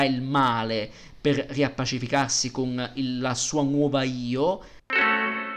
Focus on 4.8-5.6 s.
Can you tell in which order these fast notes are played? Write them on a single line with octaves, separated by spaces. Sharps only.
C4 A4 F#4 C#4 A3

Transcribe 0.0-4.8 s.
il male per riappacificarsi con il, la sua nuova io,